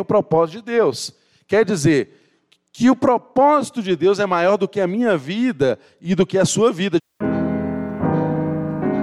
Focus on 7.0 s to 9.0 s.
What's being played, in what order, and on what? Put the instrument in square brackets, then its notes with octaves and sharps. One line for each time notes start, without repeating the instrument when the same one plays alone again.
[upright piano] F2 C3 E3 G#3
G#1 F#2 D#3 F#3 B3
B2 G#3 C#4 F#4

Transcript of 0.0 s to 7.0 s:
o propósito de Deus. Quer dizer, que o propósito de Deus é maior do que a minha vida e do que a sua vida,